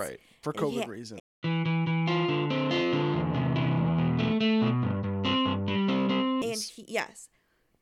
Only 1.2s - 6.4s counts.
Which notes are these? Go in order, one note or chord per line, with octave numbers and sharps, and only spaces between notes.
E3
E3
E3
F4
D3
C4
F4
D3
E2
C3
E3
E2
B2
A3
A3
B2
G2
G2
C4
G2
G3
C4
C4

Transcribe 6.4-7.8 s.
And he, yes,